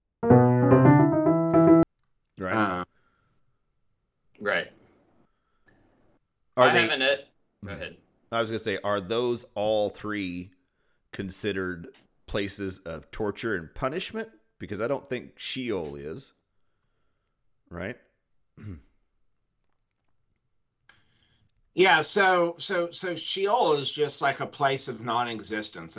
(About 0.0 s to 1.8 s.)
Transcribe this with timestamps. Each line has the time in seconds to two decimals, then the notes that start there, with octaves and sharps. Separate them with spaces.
0.23 A#3
0.30 B2 B3
0.62 C#4
0.71 C3 C4
0.85 D3 D4
0.99 E4
1.12 D#4
1.25 E3 E4
1.54 E3 E4
1.67 E3 E4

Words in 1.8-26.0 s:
right Uh, right? are I they haven't it. Go Mhm. ahead. I was going to say, are those all three considered places of torture and punishment? Because I don't think Sheol is. right? Yeah, so so so Sheol is just like a place of non-existence.